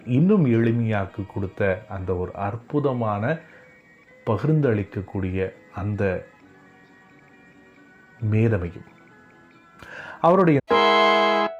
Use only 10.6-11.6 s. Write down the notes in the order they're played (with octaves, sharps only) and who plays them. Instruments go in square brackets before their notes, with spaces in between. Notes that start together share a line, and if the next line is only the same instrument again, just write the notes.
[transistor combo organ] G#3 E4 G#4 [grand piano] A#4 [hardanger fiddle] E5 F#5 [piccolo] C6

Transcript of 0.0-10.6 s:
இன்னும் எளிமையாக்கி கொடுத்த அந்த ஒரு அற்புதமான பகிர்ந்தளிக்கக்கூடிய அந்த மேதமையும். அவருடைய